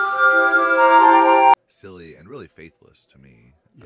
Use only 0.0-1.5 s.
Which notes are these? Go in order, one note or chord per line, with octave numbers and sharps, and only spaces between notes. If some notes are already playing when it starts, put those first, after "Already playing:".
Already playing: G4 D6 F6
C5
E4
E4
C5 A#5 D6
A#5 D6
G4 A5 C6
G5 A#5
C5 G5 A#5